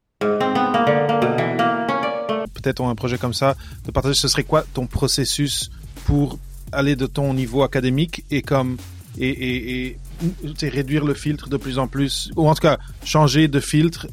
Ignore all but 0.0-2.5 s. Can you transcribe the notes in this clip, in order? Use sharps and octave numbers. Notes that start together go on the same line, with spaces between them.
G#2
C4
B3
A#3
D3
A#3
B2
E3
A#3
C#4
D5
A3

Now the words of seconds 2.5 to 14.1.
peut-être ont un projet comme ça, de partager, ce serait quoi ton processus pour aller de ton niveau académique et comme et, et, et réduire le filtre de plus en plus, ou en tout cas changer de filtre